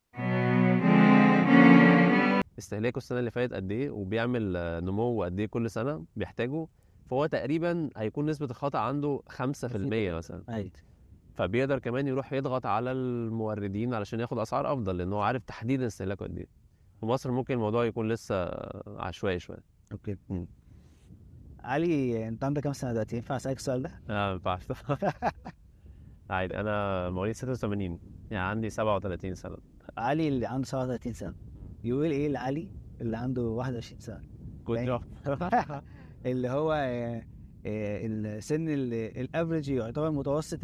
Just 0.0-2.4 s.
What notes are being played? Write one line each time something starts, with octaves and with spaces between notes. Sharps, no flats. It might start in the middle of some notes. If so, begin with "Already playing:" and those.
B2 F#3 B3
D3 F3 G#3 C4
D3 F3 A#3 C#4
G3 B3